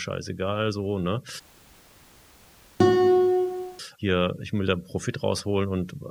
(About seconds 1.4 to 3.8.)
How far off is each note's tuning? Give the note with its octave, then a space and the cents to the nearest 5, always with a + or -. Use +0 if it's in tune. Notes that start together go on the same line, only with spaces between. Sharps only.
F#4 -20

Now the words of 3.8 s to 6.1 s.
hier ich will da Profit rausholen und